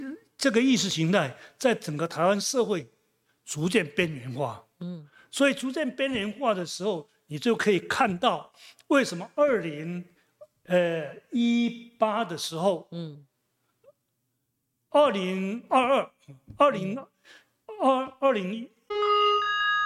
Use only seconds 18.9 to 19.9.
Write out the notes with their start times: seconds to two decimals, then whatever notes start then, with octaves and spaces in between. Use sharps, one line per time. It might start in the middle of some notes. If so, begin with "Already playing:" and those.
Already playing: G#4
19.02 D#6
19.21 F7
19.42 G#6
19.60 G#6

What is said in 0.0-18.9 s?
这个意识形态在整个台湾社会逐渐边缘化，嗯，所以逐渐边缘化的时候，你就可以看到为什么二零呃一八的时候，嗯，二零二二、二零二二零